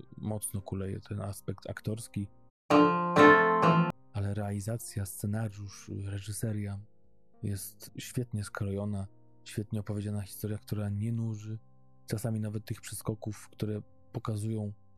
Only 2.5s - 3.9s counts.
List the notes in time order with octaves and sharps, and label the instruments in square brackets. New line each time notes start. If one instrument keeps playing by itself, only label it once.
[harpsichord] D3 [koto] F3
[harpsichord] D3 [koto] A3 C4 F4 A4
[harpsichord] E3 [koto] F3